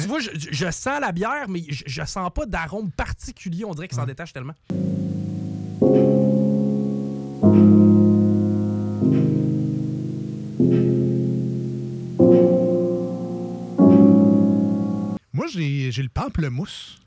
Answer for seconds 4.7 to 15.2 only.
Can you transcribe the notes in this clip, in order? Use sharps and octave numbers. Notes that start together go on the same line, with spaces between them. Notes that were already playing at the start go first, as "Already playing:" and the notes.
Already playing: G#1 F#2 D#3 F#3 C4
C#2 C#3 G#3 C4 F#4
G#1 G#2 F3
C#2 C3 D#3
F1 F2 C3 F3 G#3
A#1 A#2 F#3 C4
A#1 G#2 F#3 C#4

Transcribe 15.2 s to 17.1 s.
Moi, j'ai j'ai le pamplemousse.